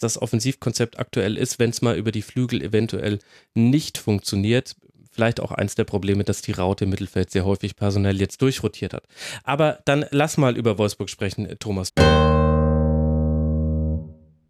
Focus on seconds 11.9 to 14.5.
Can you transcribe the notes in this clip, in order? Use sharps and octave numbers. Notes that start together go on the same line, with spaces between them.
D#2 C5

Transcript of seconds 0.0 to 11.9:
das Offensivkonzept aktuell ist, wenn es mal über die Flügel eventuell nicht funktioniert. Vielleicht auch eins der Probleme, dass die Raute im Mittelfeld sehr häufig personell jetzt durchrotiert hat. Aber dann lass mal über Wolfsburg sprechen, Thomas.